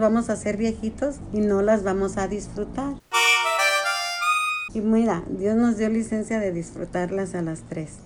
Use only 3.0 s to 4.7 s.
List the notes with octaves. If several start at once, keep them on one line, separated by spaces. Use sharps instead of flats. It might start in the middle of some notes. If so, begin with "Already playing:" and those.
F#4 A#4 D6
E5
D5 G5
F5
D#6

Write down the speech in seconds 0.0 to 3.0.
vamos a hacer viejitos y no las vamos a disfrutar.